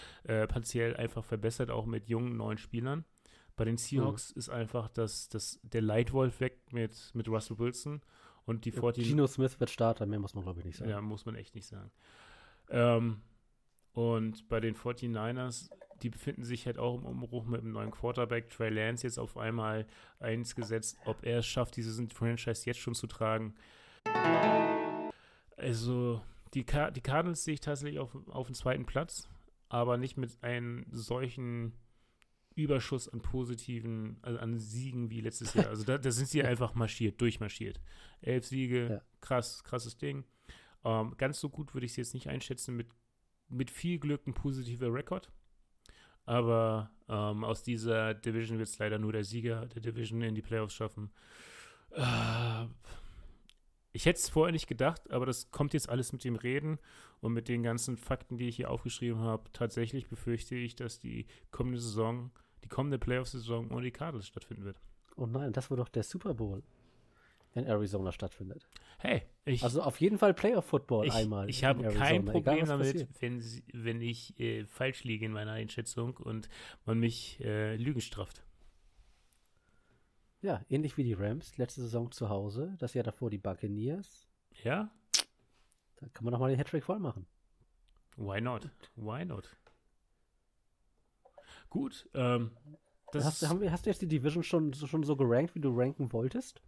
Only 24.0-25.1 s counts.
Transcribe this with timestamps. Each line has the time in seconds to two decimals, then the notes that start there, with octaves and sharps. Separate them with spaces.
24.06 A4
24.15 F#4
24.24 E3
24.33 D#4
24.43 A3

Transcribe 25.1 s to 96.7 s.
Also, die, Car die Cardinals sehe ich tatsächlich auf, auf dem zweiten Platz, aber nicht mit einem solchen Überschuss an positiven, also an Siegen wie letztes Jahr. Also da, da sind sie einfach marschiert, durchmarschiert. Elf Siege, Ja. krass, krasses Ding. Ähm, ganz so gut würde ich es jetzt nicht einschätzen. Mit, mit viel Glück ein positiver Rekord. Aber ähm, aus dieser Division wird es leider nur der Sieger der Division in die Playoffs schaffen. Äh, ich hätte es vorher nicht gedacht, aber das kommt jetzt alles mit dem Reden und mit den ganzen Fakten, die ich hier aufgeschrieben habe. Tatsächlich befürchte ich, dass die kommende Saison, die kommende Playoff-Saison ohne die Cardinals stattfinden wird. Oh nein, das wird doch der Super Bowl, wenn Arizona stattfindet. Hey, ich, Also auf jeden Fall Playoff-Football einmal. ich in habe Arizona, kein egal, Problem was damit, wenn, sie, wenn ich äh, falsch liege in meiner Einschätzung und man mich äh, Lügen straft. Ja, ähnlich wie die Rams, letzte Saison zu Hause, das Jahr davor die Buccaneers. Ja? Da kann man doch mal den Hattrick voll machen. Why not? Why not? Gut, ähm, das Hast, du- haben wir, hast du jetzt die Division schon, so- schon so gerankt, wie du ranken wolltest?